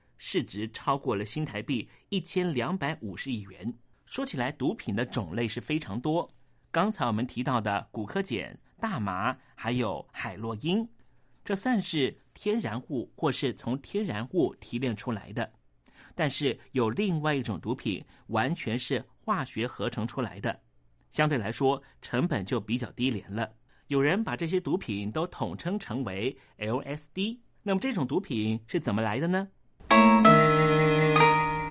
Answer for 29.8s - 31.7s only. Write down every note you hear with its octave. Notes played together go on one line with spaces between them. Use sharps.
A3 A#3 E4 C#5 A#5
D#3 D4 E5
A#4 D#6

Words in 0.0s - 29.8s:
市值超过了新台币一千两百五十亿元。说起来，毒品的种类是非常多。刚才我们提到的古柯碱、大麻，还有海洛因，这算是天然物或是从天然物提炼出来的。但是有另外一种毒品，完全是化学合成出来的，相对来说成本就比较低廉了。有人把这些毒品都统称成为 LSD。那么这种毒品是怎么来的呢？